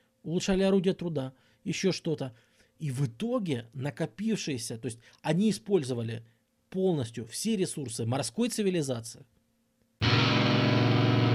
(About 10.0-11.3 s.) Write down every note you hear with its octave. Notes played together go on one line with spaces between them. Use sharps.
A#2 C#3